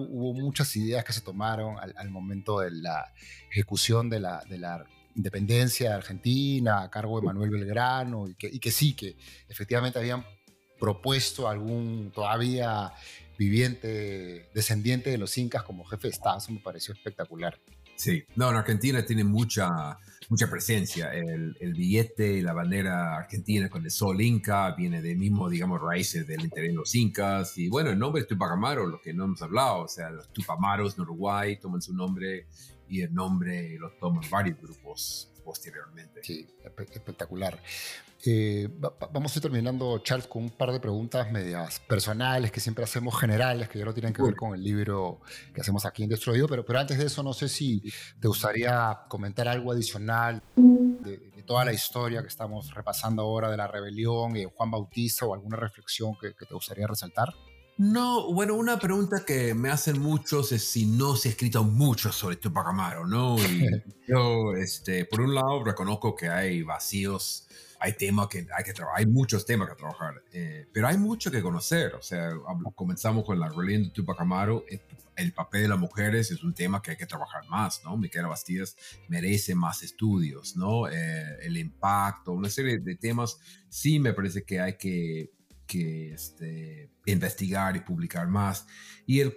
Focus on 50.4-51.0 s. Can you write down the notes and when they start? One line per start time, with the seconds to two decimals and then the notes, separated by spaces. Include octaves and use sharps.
50.58 B3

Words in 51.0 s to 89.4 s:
de, toda la historia que estamos repasando ahora de la rebelión y Juan Bautista o alguna reflexión que, te gustaría resaltar. No, bueno, una pregunta que me hacen muchos es si no se ha escrito mucho sobre Tupac Amaru, ¿no? Y yo, este, por un lado, reconozco que hay vacíos hay temas que hay que trabajar, hay muchos temas que trabajar, eh, pero hay mucho que conocer. O sea, comenzamos con la religión de Tupac Amaru, el papel de las mujeres es un tema que hay que trabajar más, ¿no? Miquela Bastidas merece más estudios, ¿no? Eh, el impacto, una serie de temas, sí me parece que hay que que este, investigar y publicar más. Y el